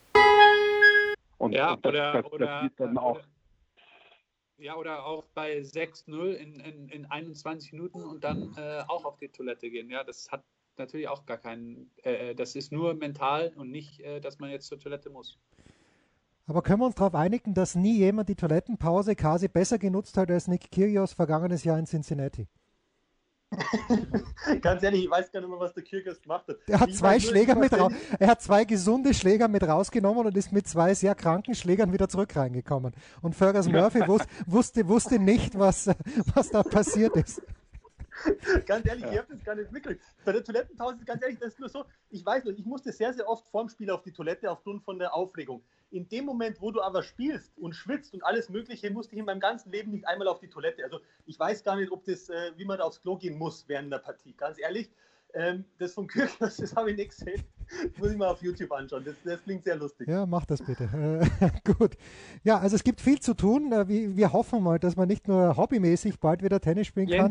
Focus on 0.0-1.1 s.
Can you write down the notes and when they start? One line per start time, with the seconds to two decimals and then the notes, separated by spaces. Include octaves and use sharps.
0.15 G#4 B5
0.38 G#5
0.82 G#6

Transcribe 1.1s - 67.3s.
und, ja, und das, oder, das, das oder, dann auch. Ja, oder auch bei 6-0 in, in, in 21 Minuten und dann äh, auch auf die Toilette gehen. Ja, das hat natürlich auch gar keinen, äh, äh, das ist nur mental und nicht, äh, dass man jetzt zur Toilette muss. Aber können wir uns darauf einigen, dass nie jemand die Toilettenpause quasi besser genutzt hat als Nick Kyrgios vergangenes Jahr in Cincinnati? Ganz ehrlich, ich weiß gar nicht mehr, was der Kyrgios gemacht hat. Er hat ich zwei Schläger mit raus, er hat zwei gesunde Schläger mit rausgenommen und ist mit zwei sehr kranken Schlägern wieder zurück reingekommen. Und Fergus Murphy wus, wusste, wusste nicht, was, was da passiert ist. ganz ehrlich, ja. ich habe das gar nicht mitgekriegt. Bei der Toilettenpause, ganz ehrlich, das ist nur so, ich weiß nicht, ich musste sehr, sehr oft vorm Spiel auf die Toilette aufgrund von der Aufregung. In dem Moment, wo du aber spielst und schwitzt und alles Mögliche, musste ich in meinem ganzen Leben nicht einmal auf die Toilette. Also ich weiß gar nicht, ob das, äh, wie man da aufs Klo gehen muss während der Partie. Ganz ehrlich, ähm, das vom Kyrgios, das habe ich nicht gesehen. Das muss ich mal auf YouTube anschauen. Das, das klingt sehr lustig. Ja, mach das bitte. Äh, gut. Ja, also es gibt viel zu tun. Äh, wir, wir hoffen mal, dass man nicht nur hobbymäßig bald wieder Tennis spielen kann.